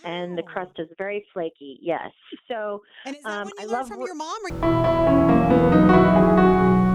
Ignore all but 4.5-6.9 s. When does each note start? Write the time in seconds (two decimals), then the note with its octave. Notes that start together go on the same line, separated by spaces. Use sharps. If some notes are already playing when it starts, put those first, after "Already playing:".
Already playing: E1 E2
4.63 B2 E4
4.84 E1 E4
5.07 E2 C#4
5.28 F#3 A#3
5.50 E2 B3
5.72 F#3 D#4
5.89 F#4
5.93 D#3 E4
6.16 F#3 G#4
6.37 C#4 F#4
6.58 B2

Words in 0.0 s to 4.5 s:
And the crust is very flaky. Yes. So And is that um, when I you learned love from wor- your mom, or